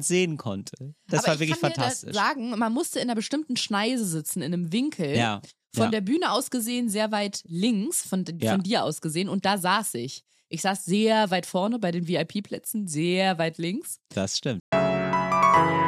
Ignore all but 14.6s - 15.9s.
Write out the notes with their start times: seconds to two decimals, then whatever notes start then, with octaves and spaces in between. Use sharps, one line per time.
14.72 D2 C#3 F#3 E5
15.13 B5
15.32 D6
15.43 C#6
15.54 F#2 C#3 E3 B5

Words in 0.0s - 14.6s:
sehen konnte. Das Aber war ich wirklich kann fantastisch. Da sagen, man musste in einer bestimmten Schneise sitzen, in einem Winkel. Ja. Von ja. der Bühne aus gesehen sehr weit links, von, Ja. von dir aus gesehen. Und da saß ich. Ich saß sehr weit vorne bei den VIP-Plätzen, sehr weit links. das stimmt.